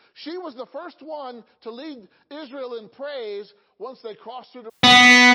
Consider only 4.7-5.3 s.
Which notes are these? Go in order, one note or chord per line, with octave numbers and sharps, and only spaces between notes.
B3